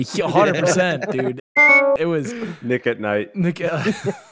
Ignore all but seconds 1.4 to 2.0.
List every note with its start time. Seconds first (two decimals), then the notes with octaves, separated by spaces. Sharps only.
1.57 D4 C7
1.68 C#4 C#7